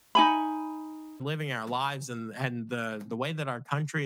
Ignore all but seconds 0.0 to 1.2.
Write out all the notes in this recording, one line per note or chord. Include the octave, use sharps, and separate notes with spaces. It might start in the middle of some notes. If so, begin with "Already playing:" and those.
D#4 G#5 B5